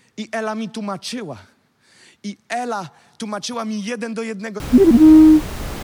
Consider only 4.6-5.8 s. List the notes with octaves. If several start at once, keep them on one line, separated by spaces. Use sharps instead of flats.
B3
G4
E4
A#3
D#4